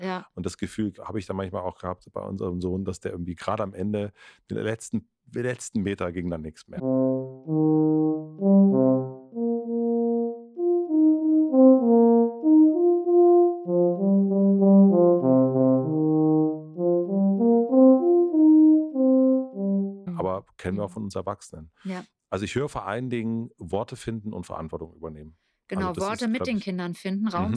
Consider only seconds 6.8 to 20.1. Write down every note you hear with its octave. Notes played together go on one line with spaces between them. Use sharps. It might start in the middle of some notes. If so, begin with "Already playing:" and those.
Already playing: C3
D#3
G3
C3
A#3
A#3
F4
D#4
D#4
C4
A#3
D#4
F4
F4
F3
G3
G3
G3
F3
C3
C3
D#3
F3
G3
A#3
C4
F4
D#4
C4
G3